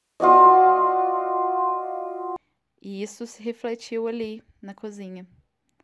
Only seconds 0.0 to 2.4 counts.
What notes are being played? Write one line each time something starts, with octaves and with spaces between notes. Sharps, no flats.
F4 F#4 D5 D#5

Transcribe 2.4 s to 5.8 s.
E isso se refletiu ali na cozinha.